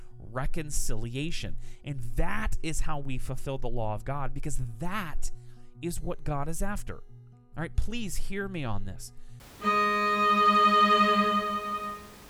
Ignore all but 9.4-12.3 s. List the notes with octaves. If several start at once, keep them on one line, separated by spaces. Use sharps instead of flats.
G#3 D#5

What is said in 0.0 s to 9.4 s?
reconciliation. And that is how we fulfill the law of God, because that is what God is after. All right, please hear me on this.